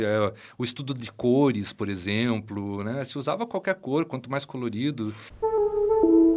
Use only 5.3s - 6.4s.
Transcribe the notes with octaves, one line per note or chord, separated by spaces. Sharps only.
A4
G#4
A4
E4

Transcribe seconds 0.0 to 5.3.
é, o estudo de cores, por exemplo, né? Se usava qualquer cor, quanto mais colorido,